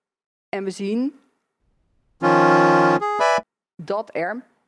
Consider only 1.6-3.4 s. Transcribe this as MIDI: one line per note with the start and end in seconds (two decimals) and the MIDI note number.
2.23 2.96 51
2.23 2.96 53
2.23 2.96 61
2.23 2.96 65
3.01 3.19 68
3.20 3.37 71
3.20 3.37 74
3.20 3.37 76
3.20 3.37 80
3.20 3.37 83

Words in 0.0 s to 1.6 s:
En we zien